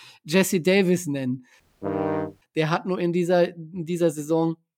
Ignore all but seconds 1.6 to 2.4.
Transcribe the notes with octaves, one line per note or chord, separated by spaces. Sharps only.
G2 D#3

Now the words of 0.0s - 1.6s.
Jesse Davis nennen.